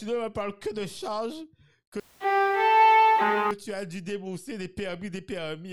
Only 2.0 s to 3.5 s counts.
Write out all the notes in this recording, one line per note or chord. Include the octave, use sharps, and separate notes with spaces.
G4
A4
G#3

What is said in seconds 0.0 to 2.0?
ne me parles que de charges que